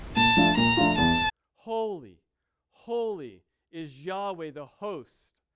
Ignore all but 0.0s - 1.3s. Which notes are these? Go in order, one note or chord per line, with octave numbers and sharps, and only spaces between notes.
A#2 A5
F3 A3 D4 F4
A#2 A#5
F3 A3 D4 F4
E2 A5